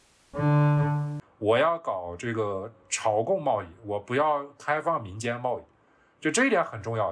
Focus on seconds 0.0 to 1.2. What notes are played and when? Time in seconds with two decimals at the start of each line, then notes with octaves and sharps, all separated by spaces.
0.36 D3